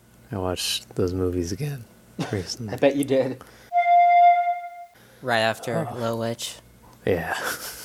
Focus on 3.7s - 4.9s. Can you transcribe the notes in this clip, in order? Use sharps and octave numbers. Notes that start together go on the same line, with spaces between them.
F5